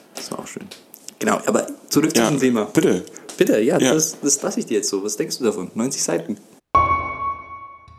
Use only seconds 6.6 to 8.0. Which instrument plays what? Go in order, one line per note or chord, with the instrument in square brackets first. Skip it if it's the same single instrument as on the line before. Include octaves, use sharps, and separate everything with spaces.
[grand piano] C#6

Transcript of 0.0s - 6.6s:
das war auch schön. Genau, aber zurück Ja, zum Thema. bitte. Bitte, ja, Ja. das, das lasse ich dir jetzt so. Was denkst du davon? 90 Seiten.